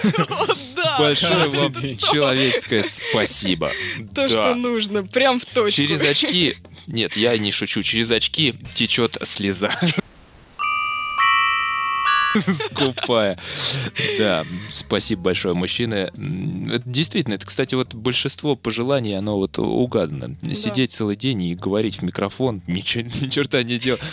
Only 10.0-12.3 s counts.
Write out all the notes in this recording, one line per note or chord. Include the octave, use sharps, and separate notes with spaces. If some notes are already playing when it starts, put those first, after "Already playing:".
D6 D#6 D7
C#6 E6 A#6 B6 D7 F#7
D6 F#6 G#6 F#7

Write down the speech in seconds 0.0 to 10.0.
О, да. Большое Каждый вам человеческое спасибо. То, Да. что нужно. Прям в точку. Через очки... Нет, я не шучу. Через очки течет слеза